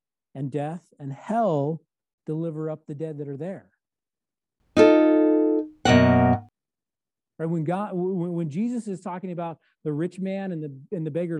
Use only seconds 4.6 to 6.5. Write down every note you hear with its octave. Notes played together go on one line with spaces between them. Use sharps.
D#4 F4 A4
F#2 B2 A#3 F#5